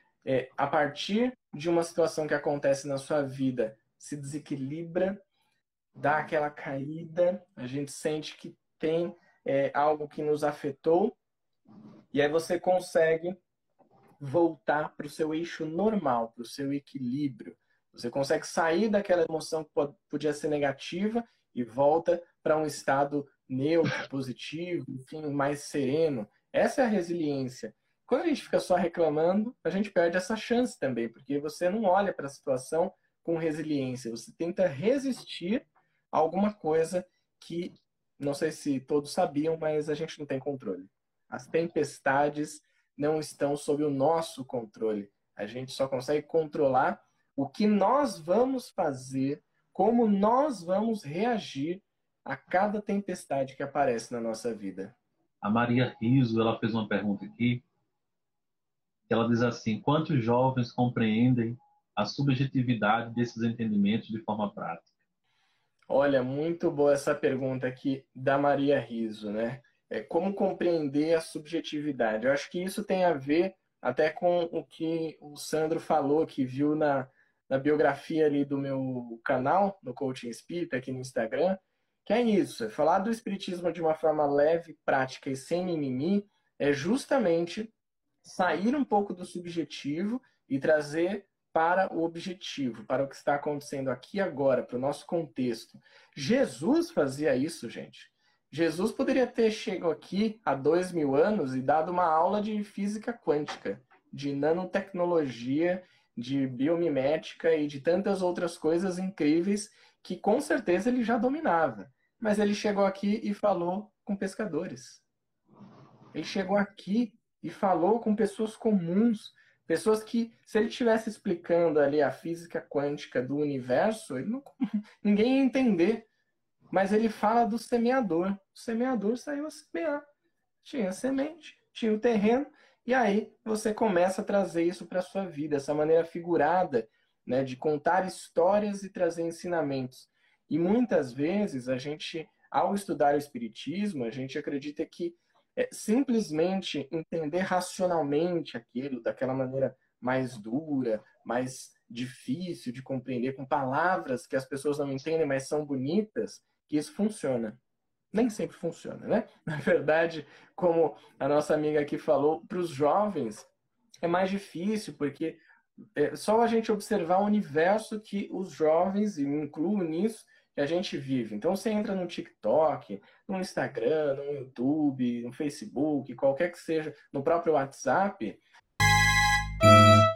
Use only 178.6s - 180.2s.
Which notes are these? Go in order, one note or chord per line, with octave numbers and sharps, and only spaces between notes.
G#1 G#5 C6 B6 C7
G#2 F3 A3 E5 D7